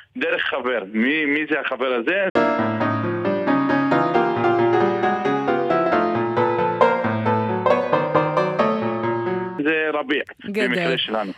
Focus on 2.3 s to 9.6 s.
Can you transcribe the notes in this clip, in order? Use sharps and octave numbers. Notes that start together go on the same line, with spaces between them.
A#3 D4 E4
A2
A2 C#4 D#4
F3
G3 D4
C#3 C#4 D#4
C#3 C#4 D#4
E3 D#4 F4
A#3 F4 G4
A#2
F4 G4
A#2
F#4 G#4
G3
G#3 F#4 G#4
C#3 F#4 G#4
B3 F4 G4
F3 E4 F#4
E4
A3 D#4 F4
A#2
A#2 A4 B4
F3 A4 B4
A#3 A#4 C5
A2
A2 A4 B4
F#3
C5
B3 B4 C#5
D#3 C5 D5
D#3 C5 D5
F#3 C5 D5
A3 C#5 D#5
A#2
A#2
F#3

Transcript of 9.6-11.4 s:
זה רביע. במקרה שלנו.